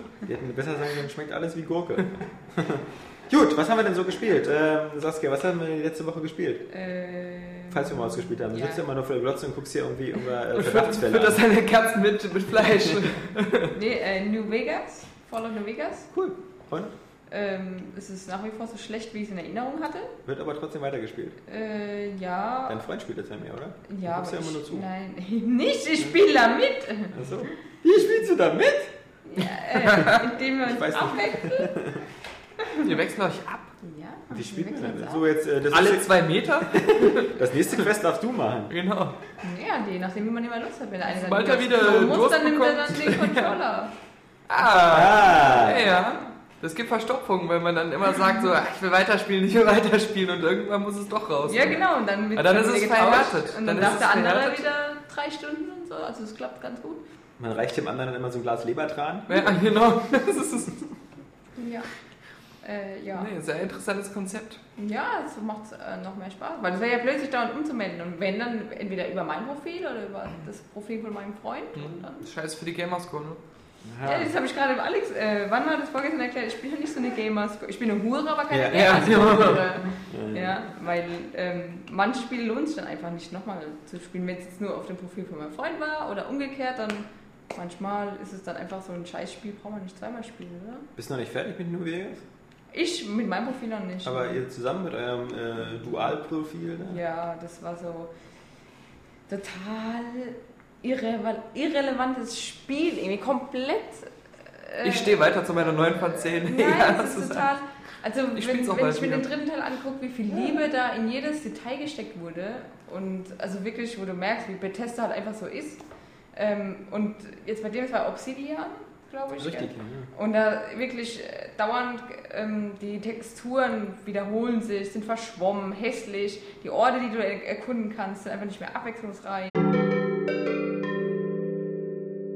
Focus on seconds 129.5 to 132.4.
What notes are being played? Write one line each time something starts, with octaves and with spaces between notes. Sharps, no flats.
E3 G3 D4 F#4 A4
G4 B4
G4 B4
B4 D5
A4 C5
G4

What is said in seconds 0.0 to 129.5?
Die hätten besser sagen können, schmeckt alles wie Gurke. Gut, was haben wir denn so gespielt? Ähm, Saskia, was haben wir die letzte Woche gespielt? Äh, Falls wir mal was gespielt haben. Du Ja. sitzt ja immer nur vor der Glotze und guckst hier irgendwie über äh, Verdachtsfälle für das an. deine Katzen mit, mit Fleisch. nee, äh, New Vegas, Fallout New Vegas. Cool. Und? Ähm, es ist nach wie vor so schlecht, wie ich es in Erinnerung hatte. Wird aber trotzdem weitergespielt. Äh, ja. Dein Freund spielt das ja mehr, oder? ja, du ja aber immer nur zu. Nein, nicht, ich spiele da mit. Achso. Wie spielst du da mit? Ja, äh, indem wir Ich uns abwechseln. Ihr wechselt euch ab. Ja, Wie wir spielt man wechseln denn? So, jetzt, äh, das, Alle zwei Meter? das nächste Quest darfst du machen. Genau. Ja, je nachdem, wie man immer Lust hat. Wenn der eine Sobald dann er wieder muss, dann nimmt er dann den Controller. Ah. Ah! Ja, ja. Das gibt Verstopfungen, weil man dann immer sagt, so, ach, ich will weiterspielen, ich will weiterspielen und irgendwann muss es doch raus. Ja, genau. Und dann wird Aber dann ist es verhärtet. Und Dann dann, ist darf es der andere verhärtet. wieder drei Stunden und so. Also es klappt ganz gut. Man reicht dem anderen dann immer so ein Glas Lebertran. Ja, genau. Das ist, Ja. Äh, ja. nee, sehr interessantes Konzept. Ja, es macht äh, noch mehr Spaß. Weil es wäre ja blöd, sich dauernd umzumelden. Und wenn, dann entweder über mein Profil oder über das Profil von meinem Freund. Und dann Scheiße für die Gamerscore, ne? Ja, das habe ich gerade Alex, äh, wann war das vorgestern erklärt? Ich bin ja nicht so eine Gamer, ich bin eine Hure, aber keine Ja. Gamer-Hure. Ja, weil ähm, manche Spiele lohnt sich dann einfach nicht nochmal zu spielen. Wenn es jetzt nur auf dem Profil von meinem Freund war oder umgekehrt, dann manchmal ist es dann einfach so ein Scheißspiel, braucht man nicht zweimal spielen, oder? Bist du noch nicht fertig mit New Vegas? Ich mit meinem Profil noch nicht. Aber ihr zusammen mit eurem äh, Dualprofil da? Ja, das war so total irre irrelevantes Spiel, irgendwie komplett. äh, Ich stehe weiter zu meiner 9 von 10. Nein, Ja, das ist total. Also, Ich wenn, wenn ich mir den dritten Teil angucke, wie viel Liebe da in jedes Detail gesteckt wurde und also wirklich, wo du merkst, wie Bethesda halt einfach so ist. Ähm, und jetzt bei dem, es war Obsidian, glaube ich. Richtig, ja. Und da wirklich äh, dauernd ähm, die Texturen wiederholen sich, sind verschwommen, hässlich. Die Orte, die du er erkunden kannst, sind einfach nicht mehr abwechslungsreich.